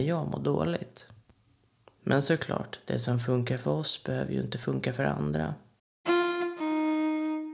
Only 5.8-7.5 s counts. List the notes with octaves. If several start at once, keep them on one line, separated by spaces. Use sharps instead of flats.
F4
D#4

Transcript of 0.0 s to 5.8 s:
jag mår dåligt. Men såklart, det som funkar för oss behöver ju inte funka för andra.